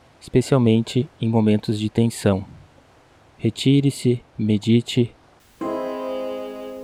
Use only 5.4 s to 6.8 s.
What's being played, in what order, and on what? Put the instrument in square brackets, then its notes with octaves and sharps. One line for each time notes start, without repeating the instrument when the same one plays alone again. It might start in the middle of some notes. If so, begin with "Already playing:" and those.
[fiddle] G#3 [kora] C4 [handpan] E4 [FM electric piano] C5